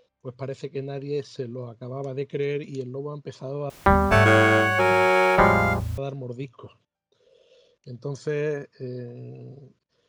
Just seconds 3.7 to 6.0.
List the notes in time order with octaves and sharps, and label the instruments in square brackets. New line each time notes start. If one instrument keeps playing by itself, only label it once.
[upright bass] D#2 B3 [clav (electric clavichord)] G3
[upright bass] G#2 D4 [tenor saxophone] A3 [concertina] C#5 F#5
[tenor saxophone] A2
[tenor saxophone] F#3 [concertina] A#4 G#5
[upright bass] A1 E2 [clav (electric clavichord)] F3 G3 G#3 [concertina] F5